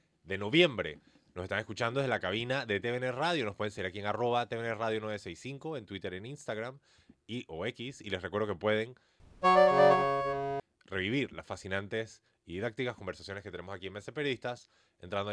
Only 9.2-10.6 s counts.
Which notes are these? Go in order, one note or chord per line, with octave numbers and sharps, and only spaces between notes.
F#3 C#5
D5
C#3 C#5
D5
C#5
C#3
C#3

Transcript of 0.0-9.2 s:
de noviembre. Nos están escuchando desde la cabina de TVN Radio. Nos pueden seguir aquí en arroba TVN Radio 965 en Twitter, en Instagram y o X. Y les recuerdo que pueden